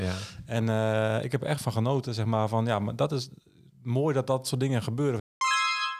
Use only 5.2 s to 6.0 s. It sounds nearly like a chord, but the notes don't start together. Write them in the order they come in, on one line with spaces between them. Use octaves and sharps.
C6 E6 D#6 G#6